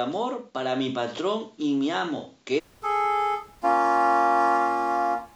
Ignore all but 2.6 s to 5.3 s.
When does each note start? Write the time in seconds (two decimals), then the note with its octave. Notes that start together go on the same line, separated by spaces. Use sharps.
2.83 G#4 A4
3.63 A#3 C#4 F4